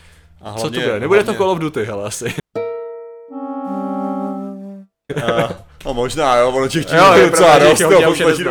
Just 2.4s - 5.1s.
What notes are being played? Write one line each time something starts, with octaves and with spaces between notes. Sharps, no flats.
A#4 E5
C4 C#4
G3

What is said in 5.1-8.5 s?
Uh, no možná, jo, ono těch Jo, je docela dost,